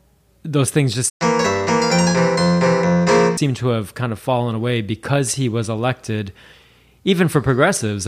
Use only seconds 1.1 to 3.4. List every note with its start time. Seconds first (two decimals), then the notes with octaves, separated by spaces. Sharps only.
1.21 E3 A#3
1.39 C#5
1.45 G2 E5
1.67 E3 A#3
1.82 F5
1.90 F2 G5
1.99 A#5
2.07 G#5
2.15 C3 E3
2.37 F2 C6
2.61 C3 E3
2.83 F2
3.07 C#3 F3 A#3 E4